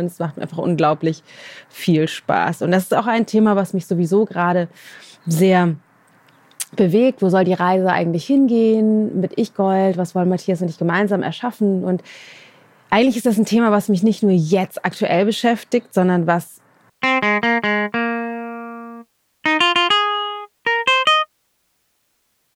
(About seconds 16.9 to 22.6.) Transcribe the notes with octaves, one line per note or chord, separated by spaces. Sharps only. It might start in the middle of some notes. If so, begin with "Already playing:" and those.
C4
G#3
A#3
G#3
A#3
D#4
F4
F4
G#4
A#4
C5
D#5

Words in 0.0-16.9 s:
es macht mir einfach unglaublich viel Spaß. Und das ist auch ein Thema, was mich sowieso gerade sehr bewegt. Wo soll die Reise eigentlich hingehen mit Ich Gold? Was wollen Matthias und ich gemeinsam erschaffen? Und eigentlich ist das ein Thema, was mich nicht nur jetzt aktuell beschäftigt, sondern was